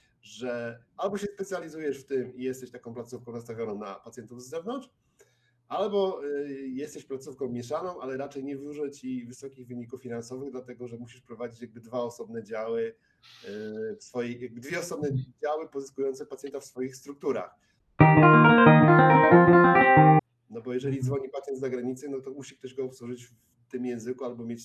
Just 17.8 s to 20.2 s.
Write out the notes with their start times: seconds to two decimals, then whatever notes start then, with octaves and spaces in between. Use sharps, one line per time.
18.01 D#3 G4
18.17 D#3
18.23 F4
18.33 A#3
18.44 A#3 A#4
18.58 C5
18.66 D#3 D#5
18.82 D#3
18.88 F4
18.99 C4
19.10 C4 A#4
19.23 D#4
19.31 F3 F4
19.48 F3
19.53 F4
19.64 C4
19.75 G4
19.81 C4
19.97 D#3